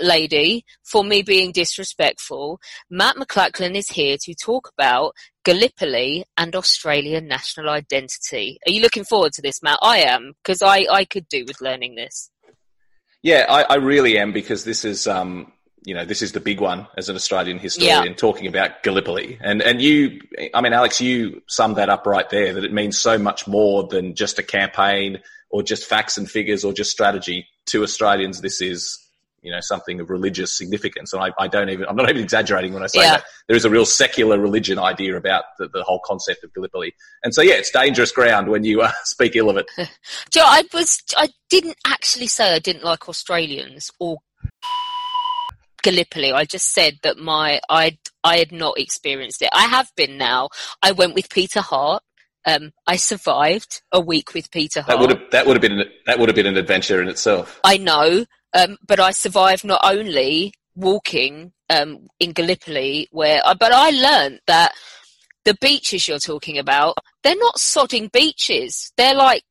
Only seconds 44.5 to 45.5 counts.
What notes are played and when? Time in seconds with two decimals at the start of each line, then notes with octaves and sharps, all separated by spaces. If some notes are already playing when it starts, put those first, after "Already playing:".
44.63 B5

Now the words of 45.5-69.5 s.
Gallipoli. I just said that my I I had not experienced it. I have been now. I went with Peter Hart. Um, I survived a week with Peter That would have, that would have been, an- that would have been an adventure in itself. I know, um, but I survived not only walking um, in Gallipoli, where I, but I learned that the beaches you're talking about, they're not sodding beaches. They're like